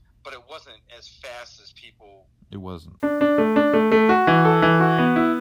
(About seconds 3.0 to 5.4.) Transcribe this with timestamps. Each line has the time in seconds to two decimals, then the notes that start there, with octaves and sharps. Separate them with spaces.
3.03 D4
3.21 D4
3.38 A3
3.56 D4
3.73 A3
3.92 A3
4.09 F#4
4.27 E3
4.45 A4
4.62 E3
4.80 F#4
4.98 B3
5.16 E4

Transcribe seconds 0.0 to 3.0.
but it wasn't as fast as people it wasn't.